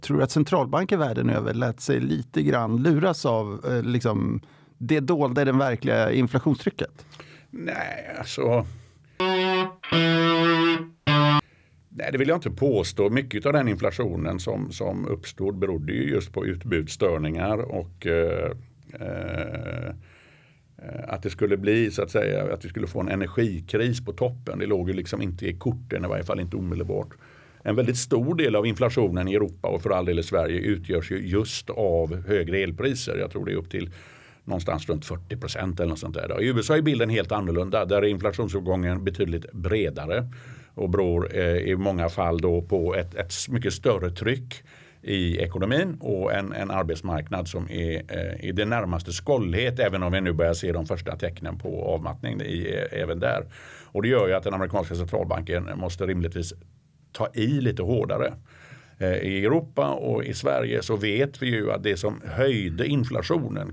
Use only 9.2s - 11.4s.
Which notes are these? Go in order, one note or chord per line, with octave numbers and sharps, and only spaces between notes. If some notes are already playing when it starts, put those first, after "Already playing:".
Already playing: F#3
E3
D3